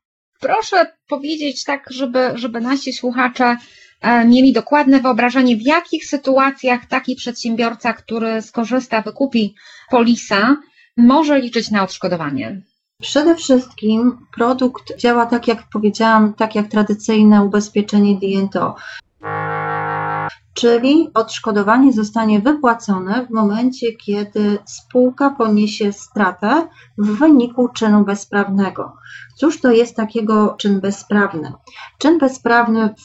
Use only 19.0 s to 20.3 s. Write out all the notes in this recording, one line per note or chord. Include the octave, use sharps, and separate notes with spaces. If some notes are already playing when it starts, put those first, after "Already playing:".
G#2 D#3